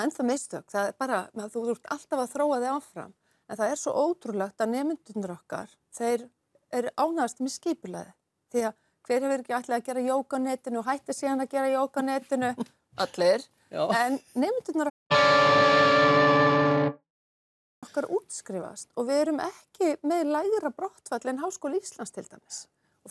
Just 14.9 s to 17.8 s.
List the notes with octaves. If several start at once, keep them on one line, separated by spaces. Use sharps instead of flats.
D3 C#4 D5